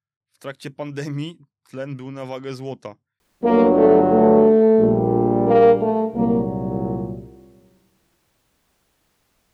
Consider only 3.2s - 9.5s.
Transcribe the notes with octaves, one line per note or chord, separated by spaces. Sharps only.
G1 G2 F#3 A#3
A3
A3
A#1 A#2 G3
A#3
A3
C2 A#2 F#3 A#3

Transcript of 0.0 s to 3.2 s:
W trakcie pandemii tlen był na wagę złota.